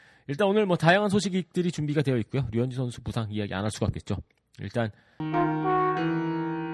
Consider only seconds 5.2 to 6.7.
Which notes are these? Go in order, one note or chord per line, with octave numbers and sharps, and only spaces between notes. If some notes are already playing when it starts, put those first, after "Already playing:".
Already playing: D#3
D#3 F4
F#4
E3